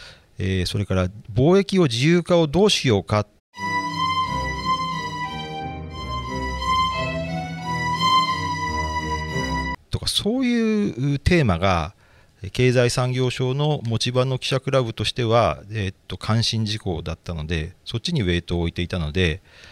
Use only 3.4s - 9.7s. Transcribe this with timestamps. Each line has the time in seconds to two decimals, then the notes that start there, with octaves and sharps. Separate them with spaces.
3.57 G2 E3 B5
3.91 F#2 E3 C6
4.25 C2 C3 D#3 B5
4.58 G2 E3 C6
4.91 G2 D#3 B5
5.26 D#2 D#3 G5
5.59 E2 C3 D#3
5.93 C2 B2 C6
6.26 C2 C3 E3 B5
6.60 F#2 E3 C6
6.93 E2 C3 E3 E5
7.28 F#2 E3 F#5
7.61 E2 B2 B5
7.94 G2 E3 C6
8.28 F#2 D#3 B5
8.62 D#2 D#3
8.96 D#2 D#3
9.29 C2 C3 E3 B5